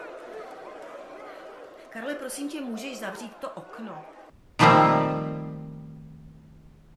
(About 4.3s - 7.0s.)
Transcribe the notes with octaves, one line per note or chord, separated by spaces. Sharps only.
D#3 F3 G3 A3 A#3 C4